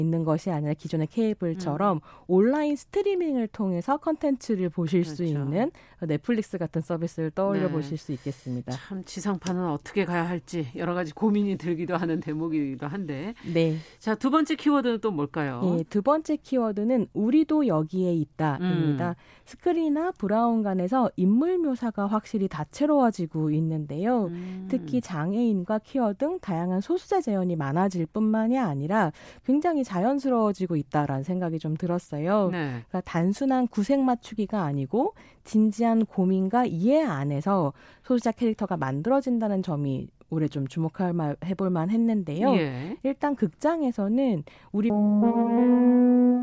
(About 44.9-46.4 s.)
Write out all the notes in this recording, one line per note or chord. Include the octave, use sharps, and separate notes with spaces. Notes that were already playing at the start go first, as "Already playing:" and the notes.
Already playing: G#3
A#3
A#3
A#3
B3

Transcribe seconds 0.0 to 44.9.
있는 것이 아니라 기존의 케이블처럼 음. 온라인 스트리밍을 통해서 컨텐츠를 보실 그렇죠. 수 있는 넷플릭스 같은 서비스를 떠올려 네. 보실 수 있겠습니다. 참 지상파는 어떻게 가야 할지 여러 가지 고민이 들기도 하는 대목이기도 한데. 네. 자, 두 번째 키워드는 또 뭘까요? 네, 두 번째 키워드는 우리도 여기에 있다입니다. 음. 스크린이나 브라운관에서 인물 묘사가 확실히 다채로워지고 있는데요. 음. 특히 장애인과 퀴어 등 다양한 소수자 재현이 많아질 뿐만이 아니라 굉장히 자연스러워지고 있다라는 생각이 좀 들었어요. 네. 그러니까 단순한 구색 맞추기가 아니고 진지한 고민과 이해 안에서 소수자 캐릭터가 만들어진다는 점이 올해 좀 주목할 만 해볼 만 했는데요. 예. 일단 극장에서는 우리